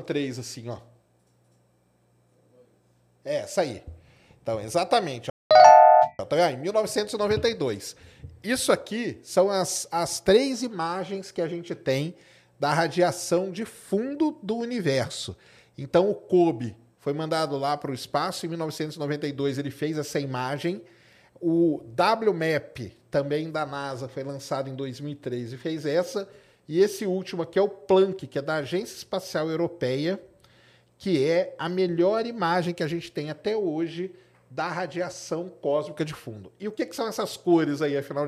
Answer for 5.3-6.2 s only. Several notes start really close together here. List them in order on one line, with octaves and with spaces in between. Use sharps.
D#5 F#5 F5 A5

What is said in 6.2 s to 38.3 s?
ó, tá vendo? Em 1992. Isso aqui são as, as três imagens que a gente tem da radiação de fundo do universo. Então, o COBE foi mandado lá para o espaço. Em 1992, ele fez essa imagem. O WMAP, também da NASA, foi lançado em 2003 e fez essa. E esse último aqui é o Planck, que é da Agência Espacial Europeia, que é a melhor imagem que a gente tem até hoje da radiação cósmica de fundo. E o que, que, são essas cores aí, afinal